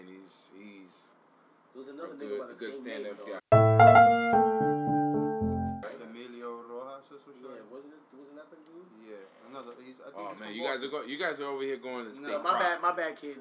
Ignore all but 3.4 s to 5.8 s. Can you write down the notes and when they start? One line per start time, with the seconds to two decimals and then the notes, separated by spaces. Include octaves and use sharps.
3.52 A2 E5
3.79 A#3 F5
3.87 E5
3.95 F5
4.06 A#3
4.33 A3 G5
4.60 D3
4.87 D3
5.14 A3
5.41 F1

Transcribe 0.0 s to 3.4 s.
and he's he's There was another a nigga good- by the good same name, stand-up though, guy.